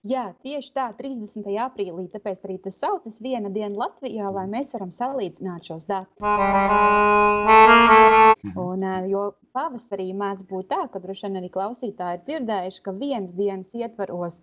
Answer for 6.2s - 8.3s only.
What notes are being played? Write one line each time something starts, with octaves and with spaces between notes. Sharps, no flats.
G#3
G3
G3
G#3
A3
A#3
A3
A3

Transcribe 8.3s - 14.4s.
Mhm. Un, jo pavasarī mēdz būt tā, ka droši vien arī klausītāji ir dzirdējuši, ka vienas dienas ietvaros